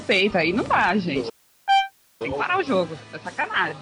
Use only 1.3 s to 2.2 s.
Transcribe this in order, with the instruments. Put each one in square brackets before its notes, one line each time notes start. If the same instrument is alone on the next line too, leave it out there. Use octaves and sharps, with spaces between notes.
[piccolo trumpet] G5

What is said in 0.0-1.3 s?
peito, aí não dá, gente.